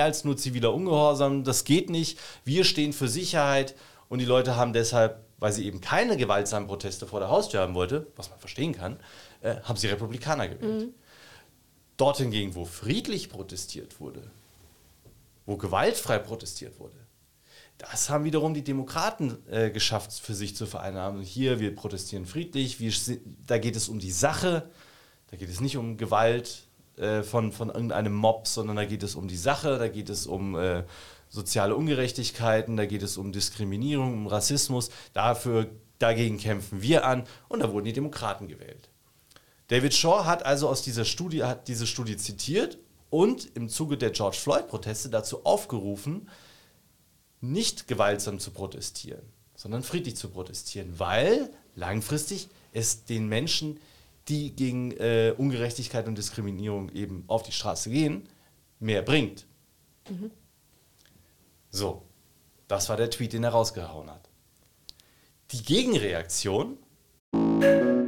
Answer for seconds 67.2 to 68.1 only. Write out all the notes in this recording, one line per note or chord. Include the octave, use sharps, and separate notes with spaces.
A1
C#5
B2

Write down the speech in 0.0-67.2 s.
als nur ziviler Ungehorsam, das geht nicht, wir stehen für Sicherheit und die Leute haben deshalb weil sie eben keine gewaltsamen Proteste vor der Haustür haben wollte, was man verstehen kann, äh, haben sie Republikaner gewählt. Mhm. Dort hingegen, wo friedlich protestiert wurde, wo gewaltfrei protestiert wurde, das haben wiederum die Demokraten äh, geschafft, für sich zu vereinnahmen. Hier, wir protestieren friedlich, wir, da geht es um die Sache, da geht es nicht um Gewalt äh, von, von irgendeinem Mob, sondern da geht es um die Sache, da geht es um äh, soziale Ungerechtigkeiten, da geht es um Diskriminierung, um Rassismus. Dafür, dagegen kämpfen wir an und da wurden die Demokraten gewählt. David Shaw hat also aus dieser Studie, hat diese Studie zitiert und im Zuge der George Floyd-Proteste dazu aufgerufen, nicht gewaltsam zu protestieren, sondern friedlich zu protestieren, weil langfristig es den Menschen die gegen äh, Ungerechtigkeit und Diskriminierung eben auf die Straße gehen, mehr bringt. Mhm. So, das war der Tweet, den er rausgehauen hat. Die Gegenreaktion